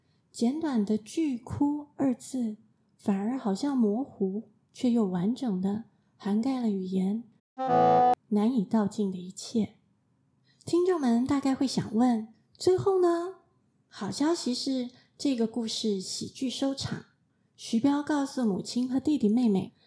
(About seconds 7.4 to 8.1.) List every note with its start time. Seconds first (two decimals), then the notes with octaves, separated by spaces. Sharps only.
7.58 C4
7.67 A2 E3 B3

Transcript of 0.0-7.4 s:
简短的“巨哭”二字，反而好像模糊，却又完整的涵盖了语言。